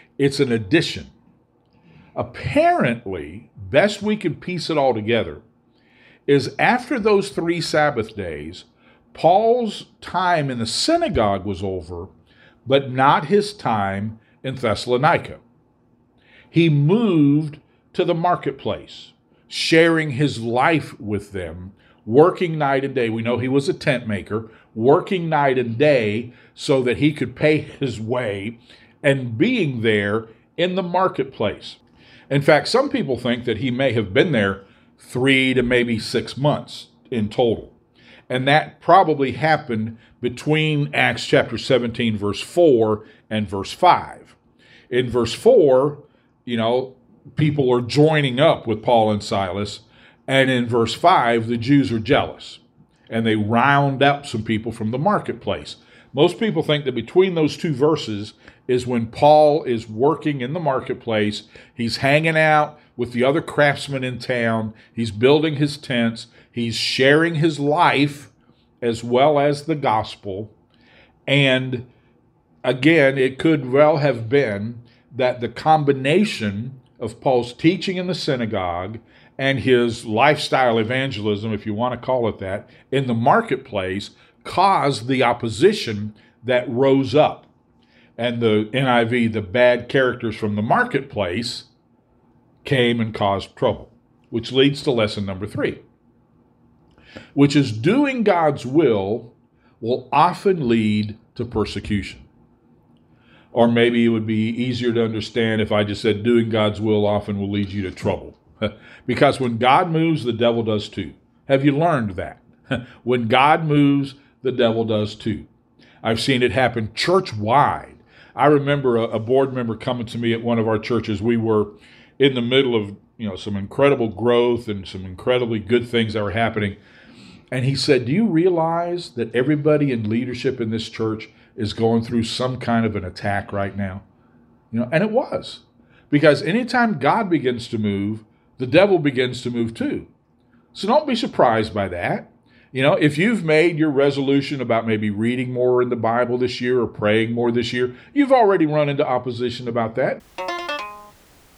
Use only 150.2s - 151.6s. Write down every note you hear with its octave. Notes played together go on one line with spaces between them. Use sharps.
F#3
F4
F4
D4
G#3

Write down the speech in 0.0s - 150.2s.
it's an addition. Apparently, best we can piece it all together, is after those three Sabbath days, Paul's time in the synagogue was over, but not his time in Thessalonica. He moved to the marketplace, sharing his life with them, working night and day. We know he was a tent maker, working night and day so that he could pay his way and being there in the marketplace. In fact, some people think that he may have been there three to maybe six months in total. And that probably happened between Acts chapter 17, verse 4 and verse 5. In verse 4, you know, people are joining up with Paul and Silas. And in verse 5, the Jews are jealous and they round up some people from the marketplace. Most people think that between those two verses is when Paul is working in the marketplace. He's hanging out with the other craftsmen in town. He's building his tents. He's sharing his life as well as the gospel. And again, it could well have been that the combination of Paul's teaching in the synagogue and his lifestyle evangelism, if you want to call it that, in the marketplace caused the opposition that rose up. And the NIV, the bad characters from the marketplace, came and caused trouble, which leads to lesson number three, which is doing God's will will often lead to persecution. Or maybe it would be easier to understand if I just said doing God's will often will lead you to trouble. because when God moves, the devil does too. Have you learned that? when God moves, the devil does too. I've seen it happen church wide. I remember a, a, board member coming to me at one of our churches. We were in the middle of you know some incredible growth and some incredibly good things that were happening. And he said, Do you realize that everybody in leadership in this church is going through some kind of an attack right now. You know, and it was. Because anytime God begins to move, the devil begins to move too. So don't be surprised by that. You know, if you've made your resolution about maybe reading more in the Bible this year or praying more this year, you've already run into opposition about that.